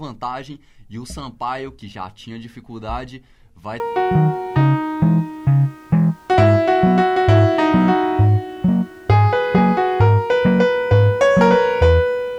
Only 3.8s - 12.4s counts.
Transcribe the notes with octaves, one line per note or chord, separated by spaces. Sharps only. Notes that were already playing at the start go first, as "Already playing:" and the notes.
Already playing: A#4
F#4
D#3 F#3
C#3 D#4
E3 G#3
C#3
E3 G#3
F#4
G#2 E4
F#4
F#3 B3
F#4
F#4
G#2 E4
D#4
F#3 B3
F#4
G#2
F#3 A#3
G#2 G#4
B4
F#3 A#3 G#4
F#4
G#2 A#4
B4
F#3 A#3
B4
G#2 B4
C#5
F#3 A#3 A#4
B4
E2 B4